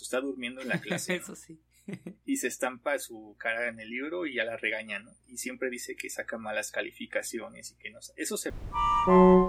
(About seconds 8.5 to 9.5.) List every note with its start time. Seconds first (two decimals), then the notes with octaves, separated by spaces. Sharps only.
8.74 A#5 B5 D6
9.07 F#3 E5 A5 C6